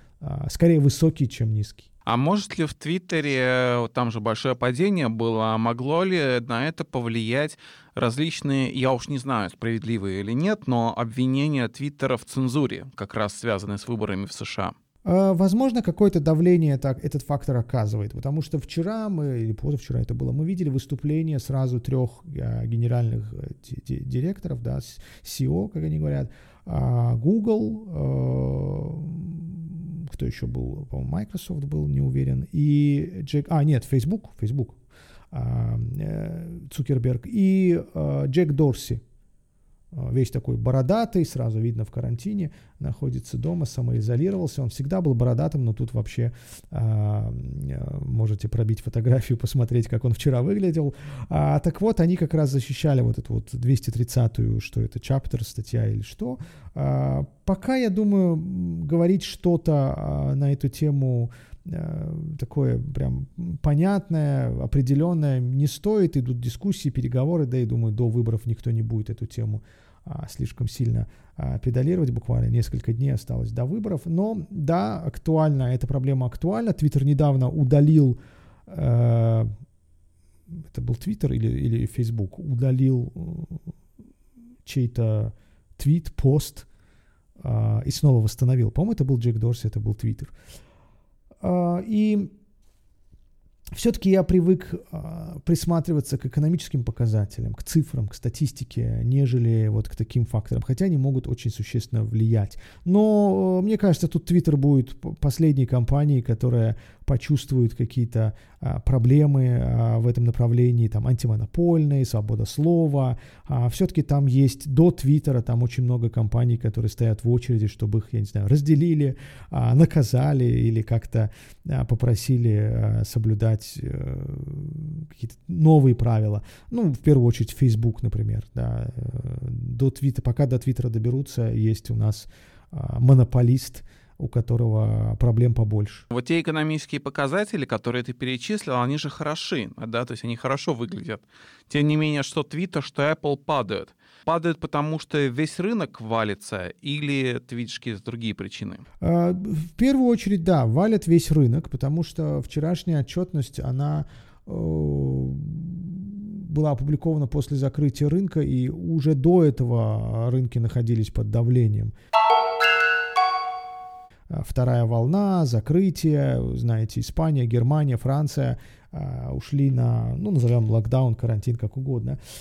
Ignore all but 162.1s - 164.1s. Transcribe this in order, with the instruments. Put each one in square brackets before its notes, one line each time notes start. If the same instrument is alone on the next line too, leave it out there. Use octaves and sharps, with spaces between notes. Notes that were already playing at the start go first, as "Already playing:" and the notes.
[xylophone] E5 A5 A#5 C#6 E6
A#4 F#5
E6 F#6 G#6 C7 E7 F7
F#6
F#5 C#6